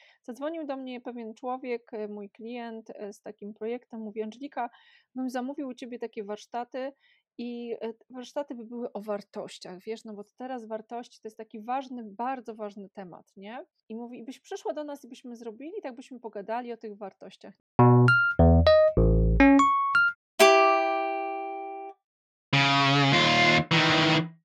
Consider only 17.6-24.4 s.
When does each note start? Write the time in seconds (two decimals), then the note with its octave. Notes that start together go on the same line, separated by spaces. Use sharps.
17.79 B2
18.08 F6
18.39 E2
18.67 D#5
18.97 A1
19.40 C#4
19.59 C#6
19.95 F6
20.39 E4 G4 D6
22.53 C#3
23.12 D#2 F4
23.71 D#3 E3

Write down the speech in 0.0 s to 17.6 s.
Zadzwonił do mnie pewien człowiek, e, mój klient e, z takim projektem, mówi Angelika, bym zamówił u Ciebie takie warsztaty i warsztaty by były o wartościach, wiesz, no bo teraz wartości to jest taki ważny, bardzo ważny temat, nie? I mówi, byś przyszła do nas i byśmy zrobili, tak byśmy pogadali o tych wartościach,